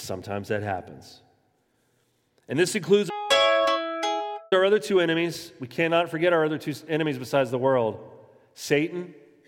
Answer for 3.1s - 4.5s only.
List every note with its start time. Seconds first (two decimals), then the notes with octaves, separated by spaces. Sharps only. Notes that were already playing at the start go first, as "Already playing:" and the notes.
Already playing: G#4
3.30 E4 C#5
3.67 E4
4.03 G#4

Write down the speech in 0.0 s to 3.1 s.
sometimes that happens. And this includes